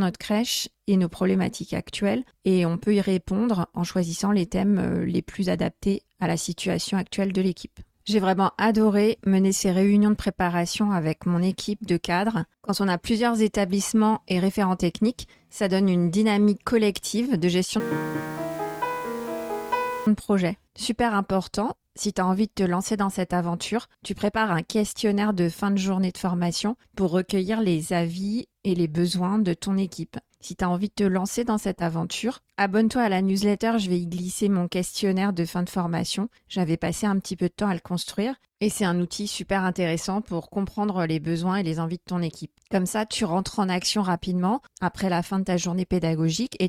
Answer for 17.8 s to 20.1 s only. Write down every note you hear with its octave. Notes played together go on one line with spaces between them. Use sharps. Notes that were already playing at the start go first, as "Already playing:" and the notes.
Already playing: D#3 F#3 A#3
D#3
D#3
E4
G#4
B4
A#3
E4
G#4
B4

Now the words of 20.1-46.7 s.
de projet. Super important, si tu as envie de te lancer dans cette aventure, tu prépares un questionnaire de fin de journée de formation pour recueillir les avis et les besoins de ton équipe. Si tu as envie de te lancer dans cette aventure, abonne-toi à la newsletter, je vais y glisser mon questionnaire de fin de formation. J'avais passé un petit peu de temps à le construire et c'est un outil super intéressant pour comprendre les besoins et les envies de ton équipe. Comme ça, tu rentres en action rapidement après la fin de ta journée pédagogique et